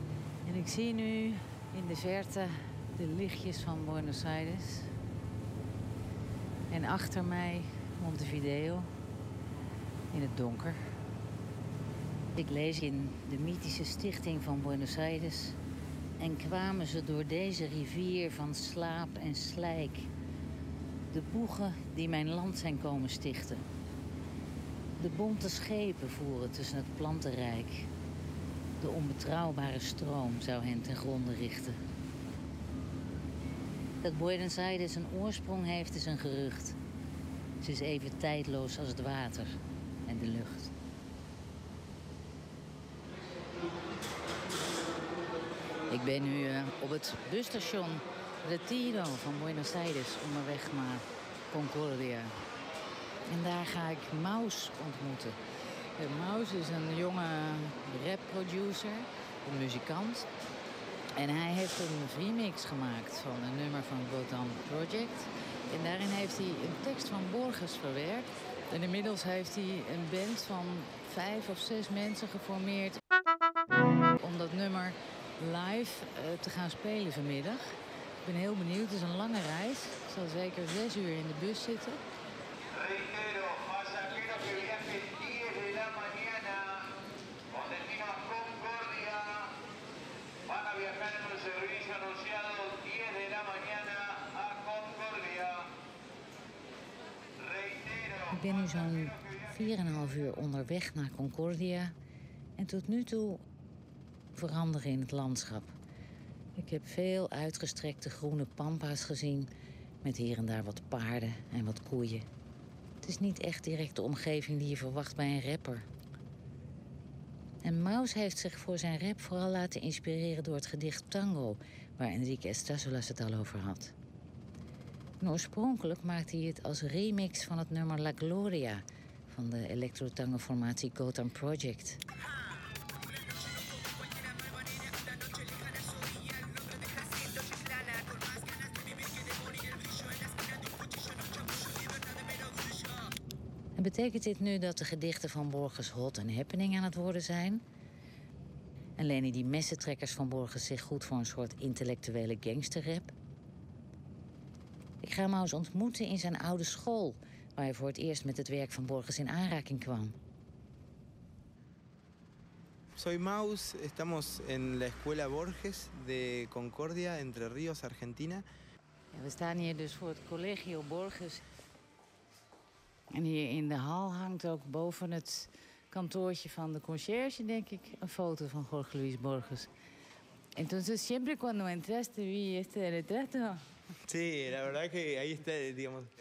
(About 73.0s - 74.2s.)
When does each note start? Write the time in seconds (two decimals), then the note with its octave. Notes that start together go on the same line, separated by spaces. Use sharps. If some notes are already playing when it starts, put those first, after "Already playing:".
73.11 F#4
73.27 E4
73.41 E4
73.56 E4
73.71 C#3 E3 B3 F#4
74.02 E4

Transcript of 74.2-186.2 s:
om dat nummer live uh, te gaan spelen vanmiddag. Ik ben heel benieuwd. Het is een lange reis. Ik zal zeker zes uur in de bus zitten. Reitero, pasajeros que viajen 10 de la mañana con destino a Concordia. Van a viajar en un servicio anunciado 10 de la mañana a Concordia. Reitero. Ik ben nu zo'n 4,5 uur onderweg naar Concordia. En tot nu toe veranderen in het landschap. Ik heb veel uitgestrekte groene pampa's gezien... met hier en daar wat paarden en wat koeien. Het is niet echt direct de omgeving die je verwacht bij een rapper. En Maus heeft zich voor zijn rap vooral laten inspireren door het gedicht Tango... waar Enrique Estazolas het al over had. Oorspronkelijk maakte hij het als remix van het nummer La Gloria... van de electro-tango-formatie Gotham Project... En betekent dit nu dat de gedichten van Borges hot en happening aan het worden zijn? En lenen die messentrekkers van Borges zich goed voor een soort intellectuele gangsterrap? Ik ga Maus ontmoeten in zijn oude school... waar hij voor het eerst met het werk van Borges in aanraking kwam. Soy Maus, estamos en la Escuela Borges de Concordia, Entre Ríos, Argentina. Ja, we staan hier dus voor het Collegio Borges en hier in de hal hangt ook boven het kantoortje van de conciërge, denk ik, een foto van Jorge Luis Borges. Entonces, siempre cuando entraste vi este retrato. Sí, la verdad que ahí está, digamos,